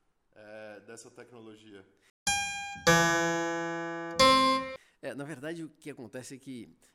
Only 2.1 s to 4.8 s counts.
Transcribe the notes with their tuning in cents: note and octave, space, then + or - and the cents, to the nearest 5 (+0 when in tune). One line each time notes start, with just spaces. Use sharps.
G5 +45
E3 +30
C4 +10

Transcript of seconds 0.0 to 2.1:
é, dessa tecnologia?